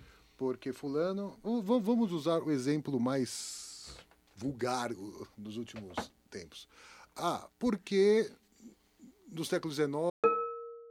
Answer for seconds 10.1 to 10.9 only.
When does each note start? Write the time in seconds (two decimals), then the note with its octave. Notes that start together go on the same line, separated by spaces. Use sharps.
10.24 A#4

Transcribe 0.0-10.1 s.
porque fulano. Vamos usar o exemplo mais vulgar dos últimos tempos. Ah, porque no século XIX